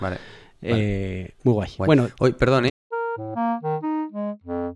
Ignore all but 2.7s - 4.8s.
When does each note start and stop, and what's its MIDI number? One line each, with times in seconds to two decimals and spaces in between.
2.92 3.15 70
3.17 3.35 45
3.36 3.55 58
3.63 3.76 51
3.83 4.05 63
4.12 4.31 56
4.43 4.68 41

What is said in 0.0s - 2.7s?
Vale. Eh, muy guay. Guay. Bueno, Oye, perdón, ¿eh?